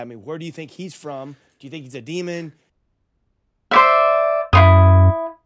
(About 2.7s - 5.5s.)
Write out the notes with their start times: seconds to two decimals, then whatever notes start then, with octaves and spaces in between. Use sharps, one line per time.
3.71 C5 D5 E5
4.53 F#2 E4 C5 D#6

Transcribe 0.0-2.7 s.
I mean, where do you think he's from? Do you think he's a demon,